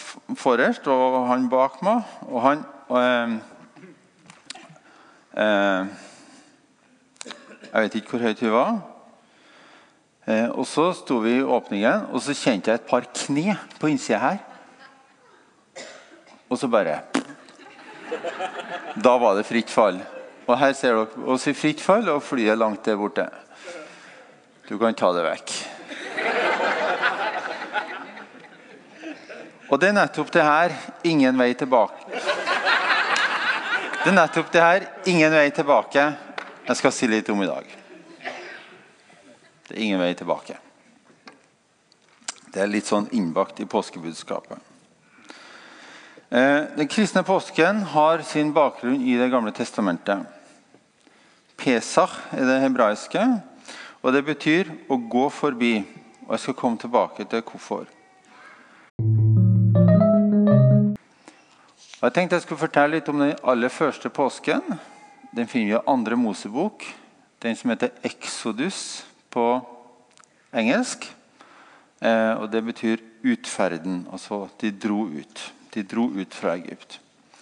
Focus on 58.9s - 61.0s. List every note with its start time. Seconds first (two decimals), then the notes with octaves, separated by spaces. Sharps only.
58.99 A2
59.18 A2
59.37 F#3
59.56 A2
59.75 F3 D5
59.88 D#5
59.94 G#3
60.00 E5
60.14 G#3
60.32 G#3
60.47 D5
60.51 C3 D#5
60.71 G#3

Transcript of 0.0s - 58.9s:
forrest, og han bak meg. Og han og, eh, Jeg vet ikke hvor høyt hun var. Eh, og Så sto vi i åpningen, og så kjente jeg et par kne på innsida her. Og så bare Da var det fritt fall. Og her ser dere oss i fritt fall, og flyet langt der borte. Du kan ta det vekk. Og det er nettopp det her ingen vei tilbake. Det er nettopp det her ingen vei tilbake jeg skal si litt om i dag. Det er ingen vei tilbake. Det er litt sånn innbakt i påskebudskapet. Eh, den kristne påsken har sin bakgrunn i Det gamle testamentet. Pesach er det hebraiske, og det betyr å gå forbi. Og Jeg skal komme tilbake til hvorfor.